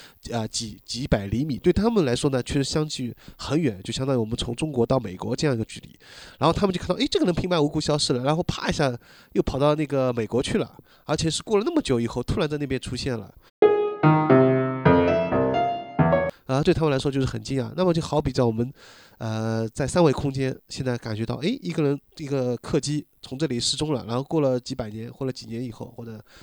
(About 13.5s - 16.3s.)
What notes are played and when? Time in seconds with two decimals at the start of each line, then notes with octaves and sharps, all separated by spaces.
13.62 G#4
14.03 D#3
14.30 C3
14.85 F2
15.08 E5
15.32 C2
15.54 F5
15.99 E2
16.12 C#5